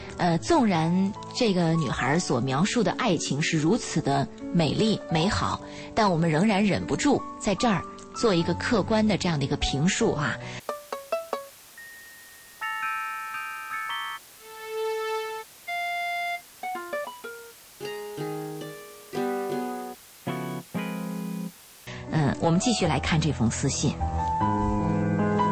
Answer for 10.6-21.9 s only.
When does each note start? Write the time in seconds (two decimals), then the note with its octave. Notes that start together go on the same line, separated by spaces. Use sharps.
10.69 D5
10.92 C#5
11.12 E5
11.33 C#5
11.78 A#6
12.61 A5 E6 A6 A#6 C#7 F7
12.82 E6 G6 D7 D#7
13.34 D#6 G6 D7 D#7 F7
13.70 D#6 E6 G#6 A6 C#7
13.89 A#5 C#6 D6 A6 B6 G7
14.36 A4
15.67 F5
16.63 F#5
16.75 F4
16.93 D5
17.07 B5
17.24 A#4
17.81 G#3 G#4 A#5
18.17 D#3 G#4
18.61 D5
19.13 G3 B3 G4
19.50 F#3 B3 G#4
20.27 C#3 F3 B3 E4 F#4 A4
20.74 F3 G#3 C4 G#4 A#4 B4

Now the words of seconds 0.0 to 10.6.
呃，纵然这个女孩所描述的爱情是如此的美丽美好，但我们仍然忍不住在这儿做一个客观的这样的一个评述啊。